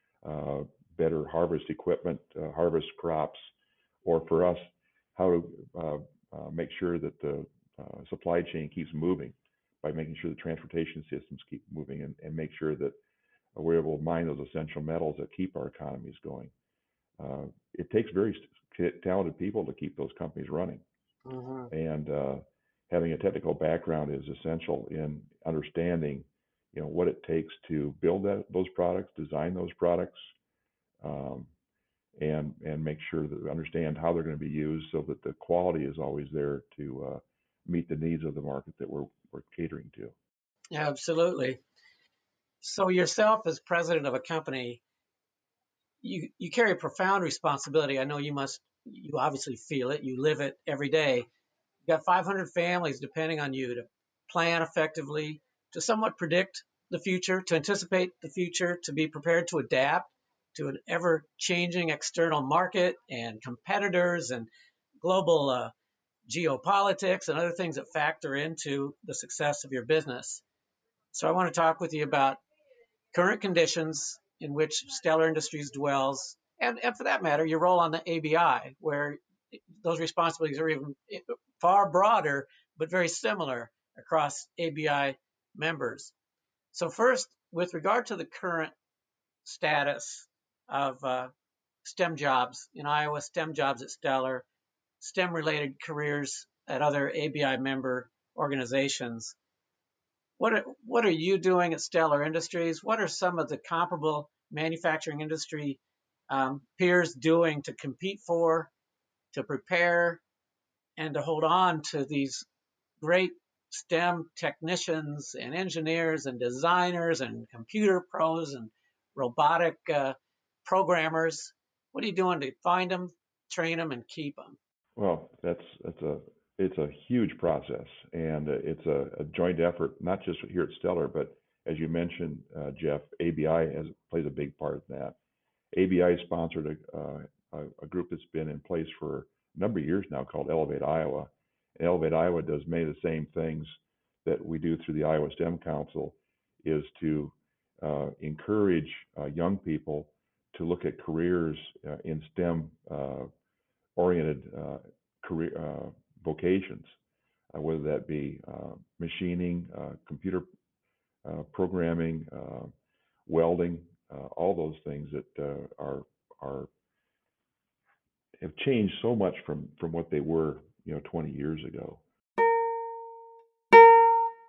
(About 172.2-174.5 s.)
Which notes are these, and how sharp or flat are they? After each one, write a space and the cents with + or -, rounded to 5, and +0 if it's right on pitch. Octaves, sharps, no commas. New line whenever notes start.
A#4 -25
A#4 -25